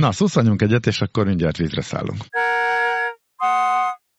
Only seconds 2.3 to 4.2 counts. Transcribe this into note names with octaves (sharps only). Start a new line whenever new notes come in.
A#4 F#5 G#6
F#5 C6 D#6